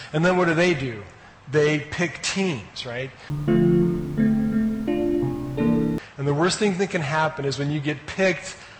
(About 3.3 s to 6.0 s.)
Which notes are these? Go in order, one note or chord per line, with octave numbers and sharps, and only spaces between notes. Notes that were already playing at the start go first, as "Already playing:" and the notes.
Already playing: D3
F3 A3 C4 F4
D3
A3 C4
A3
D4 F4
C3
E3 A#3 D4 A4